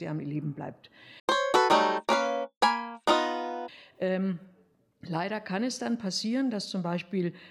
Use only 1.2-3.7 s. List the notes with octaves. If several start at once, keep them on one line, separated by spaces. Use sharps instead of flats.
C5 C#5
F#4 A4 B4
F#3 G3 A3 D#4
A#3 C#4 B4 F5
A#3 G#5 B5
B3 D#4 F4 D#5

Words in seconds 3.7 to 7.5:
Ähm, Leider kann es dann passieren, dass zum Beispiel